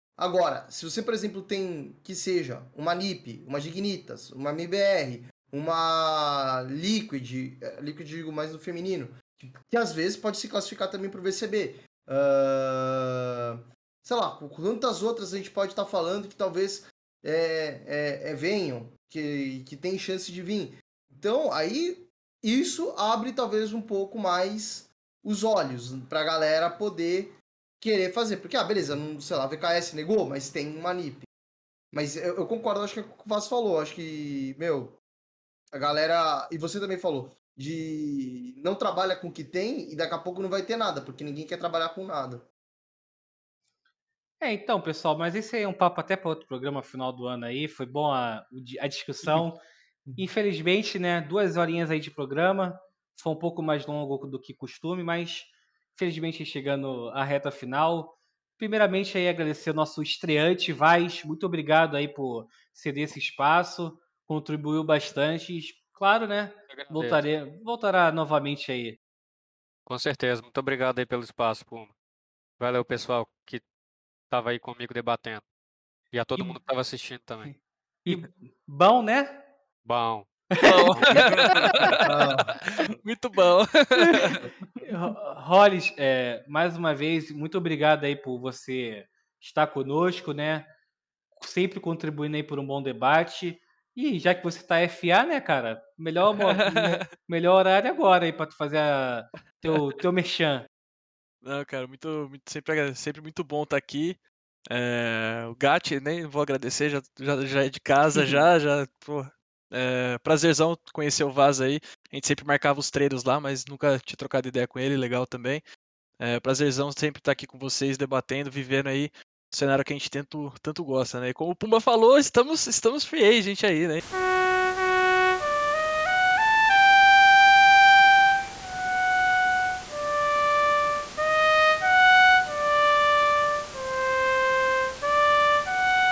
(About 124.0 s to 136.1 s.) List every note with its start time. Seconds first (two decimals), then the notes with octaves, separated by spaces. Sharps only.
124.14 F#4
124.78 F#4
125.42 D5
125.74 D#5
126.06 F#5
126.38 A5
126.70 G5
128.63 F#5
129.91 D5
131.19 D#5
131.83 F#5
132.48 D5
133.76 C5
135.04 D5
135.68 F#5